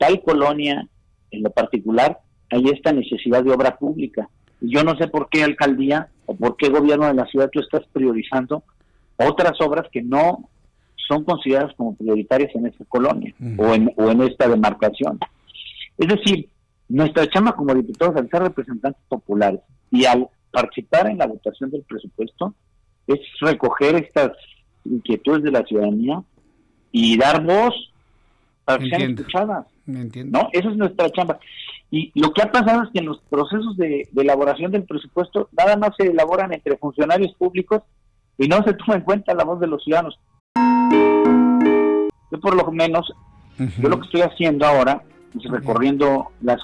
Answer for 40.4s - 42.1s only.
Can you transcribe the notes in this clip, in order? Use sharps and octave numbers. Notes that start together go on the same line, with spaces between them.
B3 A#5
D#4 G#4
B3
D#4 G#4